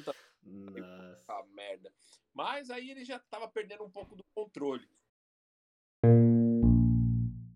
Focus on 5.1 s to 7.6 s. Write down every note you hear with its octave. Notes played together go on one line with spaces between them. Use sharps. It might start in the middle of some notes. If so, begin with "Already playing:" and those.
A#2
A#1